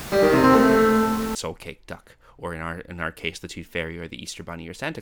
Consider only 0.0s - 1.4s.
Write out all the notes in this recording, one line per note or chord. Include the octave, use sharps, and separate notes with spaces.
G3
D#3
C3
C4
A3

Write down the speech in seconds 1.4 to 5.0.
Soul Cake Duck, or in our in our case, the Tooth Fairy or the Easter Bunny or Santa